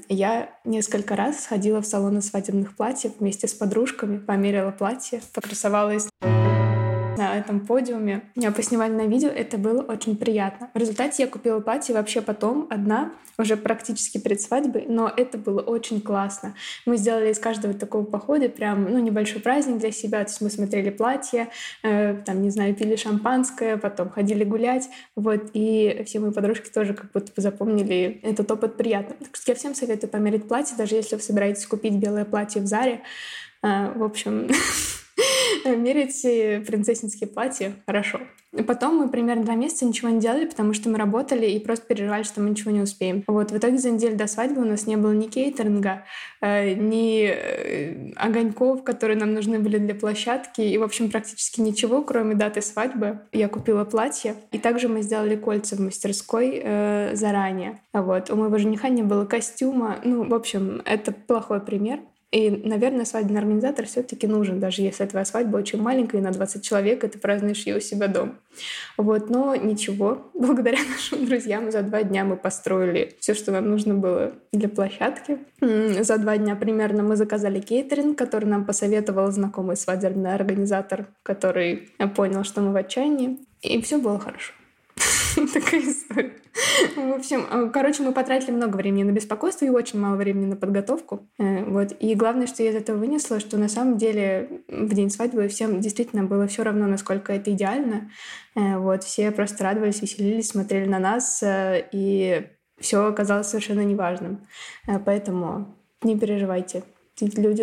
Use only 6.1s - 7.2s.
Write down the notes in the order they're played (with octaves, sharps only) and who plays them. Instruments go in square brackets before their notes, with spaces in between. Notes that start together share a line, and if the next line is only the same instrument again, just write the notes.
[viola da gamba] A2 [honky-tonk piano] F#3
[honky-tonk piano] G3